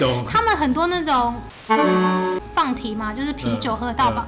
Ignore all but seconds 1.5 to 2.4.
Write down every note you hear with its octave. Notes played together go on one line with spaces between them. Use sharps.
A3
D4
F#3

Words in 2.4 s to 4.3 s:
放题嘛，就是啤酒喝到饱。